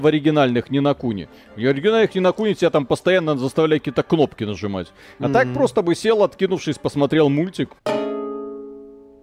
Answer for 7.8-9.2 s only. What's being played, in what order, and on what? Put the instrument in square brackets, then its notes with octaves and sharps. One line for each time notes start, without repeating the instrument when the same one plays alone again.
[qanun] A3 C#4 G#4 [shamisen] D4 D#5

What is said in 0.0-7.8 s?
в оригинальных Нинакуни? В оригинальных Нинакуни тебя там постоянно заставляли какие-то кнопки нажимать. А mm-hmm. так просто бы сел, откинувшись, посмотрел мультик,